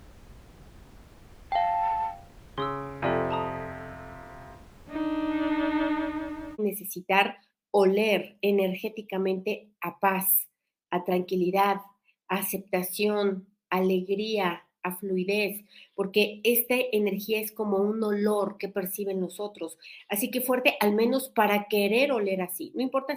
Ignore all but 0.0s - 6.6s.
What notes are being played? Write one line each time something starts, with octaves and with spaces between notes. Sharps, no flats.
F5 G5 A5
C#3 C6 D#6 E6
F2 C3 A4 D5 G#5
A5 A#5 D#6
D4 D#4